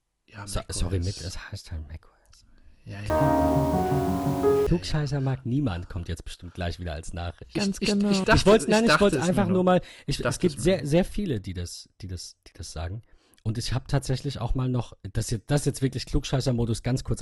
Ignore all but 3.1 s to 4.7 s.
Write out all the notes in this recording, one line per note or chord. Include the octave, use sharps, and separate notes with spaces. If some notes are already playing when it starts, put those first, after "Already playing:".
Already playing: D#2 D#4
C#3
D#2
C#3
F#2 F#4
C#3
F#2
C#3
G#4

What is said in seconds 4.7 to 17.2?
Klugscheißer mag niemand, kommt jetzt bestimmt gleich wieder als Nachricht. Ganz ich, genau. Ich, Ich, dachte, wollte, nein, ich, wollte es einfach nur mal, ich, es gibt es sehr, sehr viele, die das, die das, die das sagen. Und ich habe tatsächlich auch mal noch, das jetzt, das jetzt wirklich Klugscheißer-Modus ganz kurz